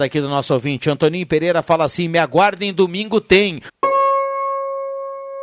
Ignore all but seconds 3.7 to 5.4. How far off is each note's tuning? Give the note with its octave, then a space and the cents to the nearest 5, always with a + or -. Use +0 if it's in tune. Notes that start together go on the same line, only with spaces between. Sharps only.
C#5 -25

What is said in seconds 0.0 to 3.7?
aqui do nosso ouvinte. Antoninho Pereira fala assim: me aguardem domingo tem.